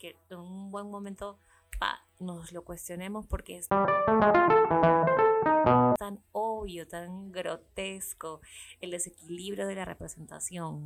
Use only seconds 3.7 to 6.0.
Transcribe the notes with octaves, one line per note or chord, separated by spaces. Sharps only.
G3
D5
A3
G#3
F4
A4
E3
E3
C5
A4
D#4
B2